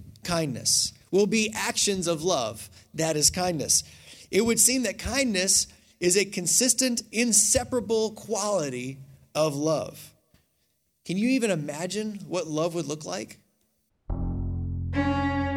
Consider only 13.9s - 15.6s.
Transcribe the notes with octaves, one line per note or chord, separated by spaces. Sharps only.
F1
C#4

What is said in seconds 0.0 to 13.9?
kindness, will be actions of love. That is kindness. It would seem that kindness is a consistent, inseparable quality of love. Can you even imagine what love would look like